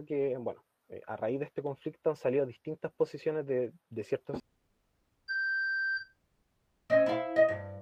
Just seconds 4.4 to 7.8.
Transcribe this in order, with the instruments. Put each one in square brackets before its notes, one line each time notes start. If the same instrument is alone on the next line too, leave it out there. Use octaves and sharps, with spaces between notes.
[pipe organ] G6
[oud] C4 C#4 D#5
E4 F5
D#5
G2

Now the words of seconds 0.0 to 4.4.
que, bueno, eh, a raíz de este conflicto han salido distintas posiciones de, de ciertos